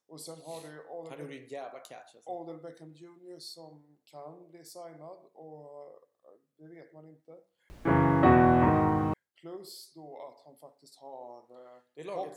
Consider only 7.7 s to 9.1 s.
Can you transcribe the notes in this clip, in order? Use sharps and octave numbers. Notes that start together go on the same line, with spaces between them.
F#2 C#3 E3
E2 B2 F#4
G#2 D#3